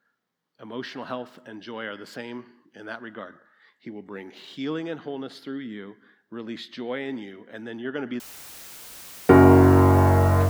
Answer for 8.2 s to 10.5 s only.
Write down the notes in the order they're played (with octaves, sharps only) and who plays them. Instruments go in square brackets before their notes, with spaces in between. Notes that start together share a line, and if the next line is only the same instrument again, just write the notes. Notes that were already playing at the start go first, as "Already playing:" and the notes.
[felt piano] F#1 F#2 F#4 A#4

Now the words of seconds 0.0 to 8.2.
Emotional health and joy are the same in that regard. He will bring healing and wholeness through you, release joy in you, and then you're going to be